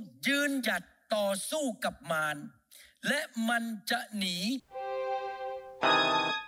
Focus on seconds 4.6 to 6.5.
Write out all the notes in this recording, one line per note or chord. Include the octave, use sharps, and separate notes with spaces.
G4 C5
C3 D#3 E3 A5 D#6 G#6